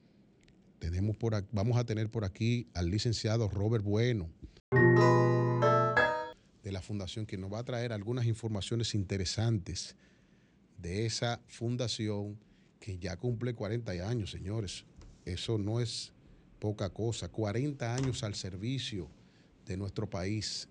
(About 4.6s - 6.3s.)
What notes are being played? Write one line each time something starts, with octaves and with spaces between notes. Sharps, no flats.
B2 F3 G4 A#6
G#3 B4
A3 D5
D#4 B4 G#6